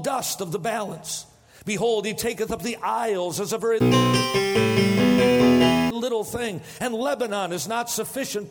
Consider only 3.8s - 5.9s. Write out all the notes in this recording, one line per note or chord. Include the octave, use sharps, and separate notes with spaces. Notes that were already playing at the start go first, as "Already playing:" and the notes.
Already playing: B1
C4
G4
G3
A2
G3
E2
B2
E2
E3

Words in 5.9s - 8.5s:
little thing, and Lebanon is not sufficient